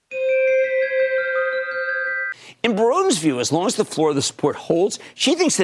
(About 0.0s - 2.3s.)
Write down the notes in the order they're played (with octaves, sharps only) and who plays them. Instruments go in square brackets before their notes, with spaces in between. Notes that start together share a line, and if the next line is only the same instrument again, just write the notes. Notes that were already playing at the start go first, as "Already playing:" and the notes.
[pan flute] C5 [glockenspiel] D#7
[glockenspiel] D7
C7
B6
G#6
G6
F6
D#6
F6
G6
G#6
B6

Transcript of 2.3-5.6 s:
In Boroden's view, as long as the floor of the support holds, she thinks the